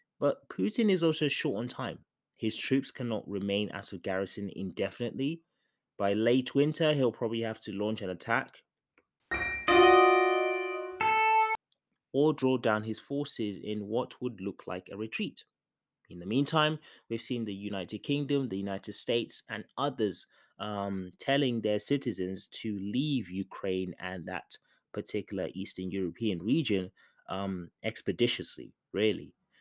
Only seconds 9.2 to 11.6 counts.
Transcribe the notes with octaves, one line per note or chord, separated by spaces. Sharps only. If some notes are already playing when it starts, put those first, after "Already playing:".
A#6 D7
F4 F#4 D5 D#5
A4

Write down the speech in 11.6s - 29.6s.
or draw down his forces in what would look like a retreat. In the meantime, we've seen the United Kingdom, the United States, and others um, telling their citizens to leave Ukraine and that particular Eastern European region um, expeditiously, really.